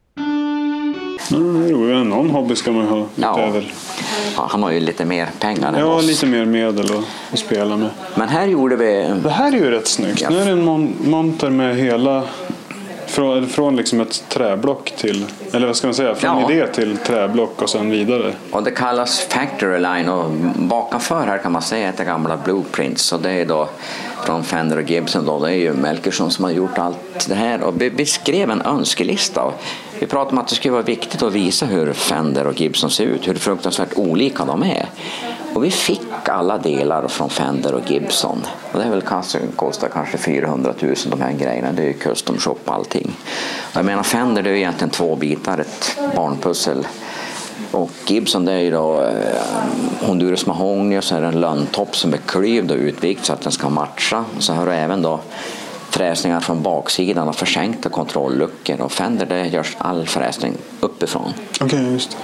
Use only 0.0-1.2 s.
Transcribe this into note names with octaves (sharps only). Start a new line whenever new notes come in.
D4
F#4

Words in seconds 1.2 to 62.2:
Mm, jo, någon hobby ska man ha utöver. Ja, han har ju lite mer pengar än Ja, oss. lite mer medel att, att spela med. Men här gjorde vi Det här är ju rätt snyggt. Ja. Nu är det en mon- monter med hela från, från liksom ett träblock till, eller vad ska man säga, från Ja. idé till träblock och sen vidare. Och det kallas Factory Line och bakanför här kan man se ett gamla blueprints och det är då från Fender och Gibson då. Det är ju Melkersson som har gjort allt det här och vi, skrev en önskelista. Vi pratade om att det skulle vara viktigt att visa hur Fender och Gibson ser ut, hur fruktansvärt olika de är. Och vi fick alla delar från Fender och Gibson. Och det är väl kanske, kostar kanske 400 000 de här grejerna. Det är ju custom shop allting. Och jag menar Fender det är ju egentligen två bitar, ett barnpussel. Och Gibson det är ju då eh, Honduras mahogny och så är det en lönntopp som är klyvd och utvikt så att den ska matcha. Så har du även då fräsningar från baksidan och försänkta kontrollluckor. Och Fender det görs all fräsning uppifrån. Okej, just.